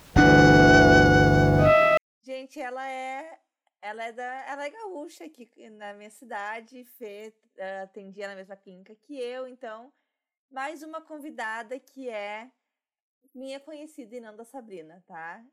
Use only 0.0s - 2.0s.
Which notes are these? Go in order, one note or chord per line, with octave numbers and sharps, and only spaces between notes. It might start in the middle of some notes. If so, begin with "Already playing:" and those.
G1 D2 B2 E3 D4 F#5
D#5 E5